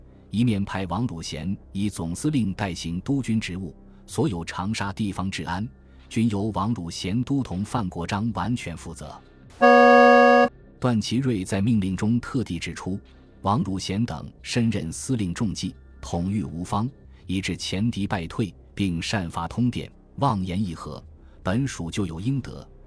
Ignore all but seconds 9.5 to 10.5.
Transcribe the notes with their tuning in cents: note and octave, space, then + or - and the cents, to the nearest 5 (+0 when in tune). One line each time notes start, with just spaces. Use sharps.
B3 -30 C#5 +0